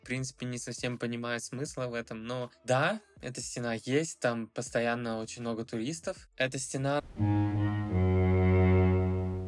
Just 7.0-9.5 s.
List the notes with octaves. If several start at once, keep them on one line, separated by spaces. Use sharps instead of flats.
G#2
G#2
F#2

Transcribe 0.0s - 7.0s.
принципе, не совсем понимаю смысла в этом. Но да, эта стена есть, там постоянно очень много туристов. Эта стена